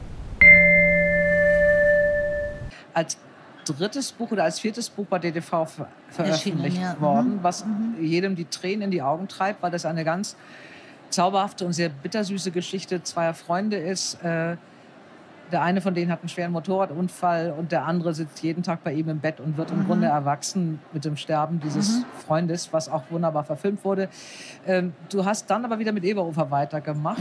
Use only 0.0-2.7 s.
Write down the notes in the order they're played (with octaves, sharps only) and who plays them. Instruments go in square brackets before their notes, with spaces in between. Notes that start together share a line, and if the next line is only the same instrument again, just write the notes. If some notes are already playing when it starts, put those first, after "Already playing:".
[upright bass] F3 [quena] D5 [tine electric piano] C7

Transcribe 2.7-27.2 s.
als drittes Buch oder als viertes Buch bei DTV ver veröffentlicht ja. worden, mhm. was mhm. jedem die Tränen in die Augen treibt, weil das eine ganz zauberhafte und sehr bittersüße Geschichte zweier Freunde ist. Äh, der eine von denen hat einen schweren Motorradunfall und der andere sitzt jeden Tag bei ihm im Bett und wird im mhm. Grunde erwachsen mit dem Sterben dieses mhm. Freundes, was auch wunderbar verfilmt wurde. Ähm, du hast dann aber wieder mit Eberufer weitergemacht.